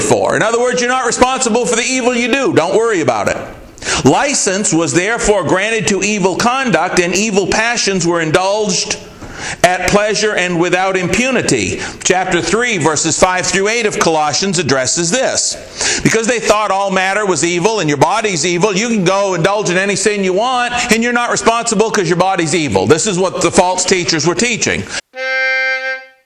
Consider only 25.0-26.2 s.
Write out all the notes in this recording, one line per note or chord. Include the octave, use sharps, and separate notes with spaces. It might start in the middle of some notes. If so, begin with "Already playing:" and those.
C4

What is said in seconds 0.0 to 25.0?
for. In other words, you're not responsible for the evil you do. Don't worry about it. License was therefore granted to evil conduct, and evil passions were indulged at pleasure and without impunity. Chapter 3, verses 5 through 8 of Colossians addresses this. Because they thought all matter was evil and your body's evil, you can go indulge in any sin you want and you're not responsible because your body's evil. This is what the false teachers were teaching.